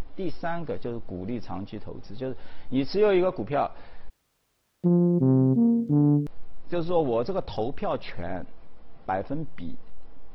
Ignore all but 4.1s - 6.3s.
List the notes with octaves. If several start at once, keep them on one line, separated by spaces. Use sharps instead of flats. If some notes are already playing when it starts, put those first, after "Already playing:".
F3
C3
A#3
D3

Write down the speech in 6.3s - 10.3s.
就是说我这个投票权百分比